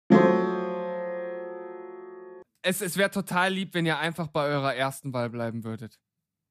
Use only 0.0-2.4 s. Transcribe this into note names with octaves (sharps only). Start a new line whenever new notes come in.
F3 F#3 A3 C5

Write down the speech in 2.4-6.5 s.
Es, es wäre total lieb, wenn ihr einfach bei eurer ersten Wahl bleiben würdet.